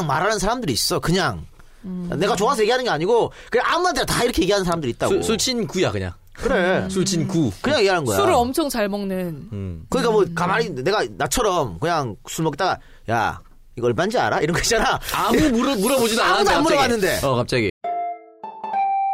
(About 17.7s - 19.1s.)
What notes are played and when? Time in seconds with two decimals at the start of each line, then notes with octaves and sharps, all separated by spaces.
17.84 E4 A4 F5
18.43 A5
18.64 A5
18.73 G5